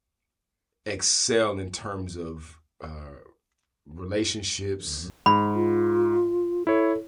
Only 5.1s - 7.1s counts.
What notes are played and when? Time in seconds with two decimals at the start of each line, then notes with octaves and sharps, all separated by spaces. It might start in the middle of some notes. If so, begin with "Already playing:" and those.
5.26 G#2 B5
5.55 F4
6.67 E4 A4 C#5